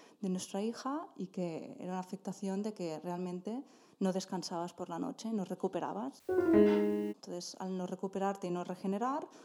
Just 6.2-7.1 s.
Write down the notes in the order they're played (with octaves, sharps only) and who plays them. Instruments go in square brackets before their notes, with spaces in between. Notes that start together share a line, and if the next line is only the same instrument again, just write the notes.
[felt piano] F#4
F4
E4
[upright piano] G#3 [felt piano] D#4